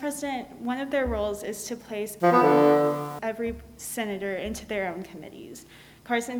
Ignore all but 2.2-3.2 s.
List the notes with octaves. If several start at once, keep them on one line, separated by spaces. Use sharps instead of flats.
F3
B3
D3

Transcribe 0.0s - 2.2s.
president, one of their roles is to place